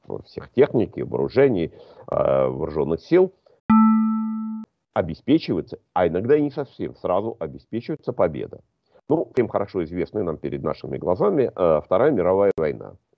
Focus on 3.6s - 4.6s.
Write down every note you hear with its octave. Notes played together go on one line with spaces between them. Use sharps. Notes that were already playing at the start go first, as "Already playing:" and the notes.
A3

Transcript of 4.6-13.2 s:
обеспечивается, а иногда и не совсем, сразу обеспечивается победа. Ну, всем хорошо известная нам перед нашими глазами э, Вторая мировая война,